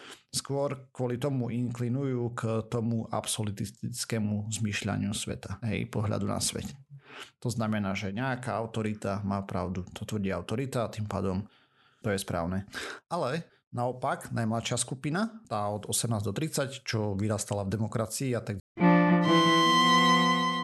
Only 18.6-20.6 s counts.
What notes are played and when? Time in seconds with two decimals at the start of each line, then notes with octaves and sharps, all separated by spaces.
18.79 F3 D4
19.26 E3 C6 B6
19.64 F3 B3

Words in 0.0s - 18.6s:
Skôr kvôli tomu inklinujú k tomu absolutistickému zmýšľaniu sveta, hej, pohľadu na svet. To znamená, že nejaká autorita má pravdu. To tvrdí autorita a tým pádom to je správne. Ale Naopak, najmladšia skupina, tá od 18 do 30, čo vyrastala v demokracii a tak